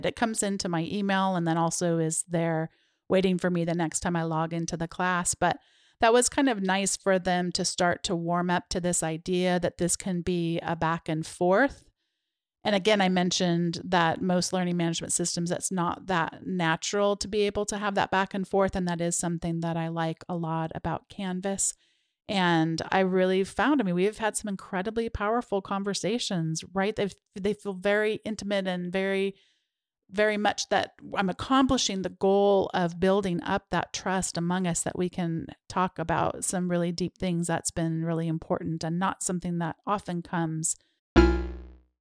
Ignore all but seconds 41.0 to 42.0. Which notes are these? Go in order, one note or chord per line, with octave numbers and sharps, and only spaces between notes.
B1 E4 F4 G#5 F6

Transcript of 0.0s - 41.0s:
It comes into my email and then also is there waiting for me the next time I log into the class. But that was kind of nice for them to start to warm up to this idea that this can be a back and forth. And again, I mentioned that most learning management systems, that's not that natural to be able to have that back and forth. And that is something that I like a lot about Canvas. And I really found, I mean, we have had some incredibly powerful conversations, right? They they feel very intimate and very very much that I'm accomplishing the goal of building up that trust among us that we can talk about some really deep things. That's been really important and not something that often comes